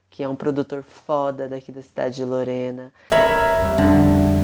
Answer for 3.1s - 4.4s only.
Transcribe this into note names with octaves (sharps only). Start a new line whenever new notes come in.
A#4 C#5 E5 A#5 B5
F2 G3
D3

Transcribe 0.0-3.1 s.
que é um produtor foda daqui da cidade de Lorena,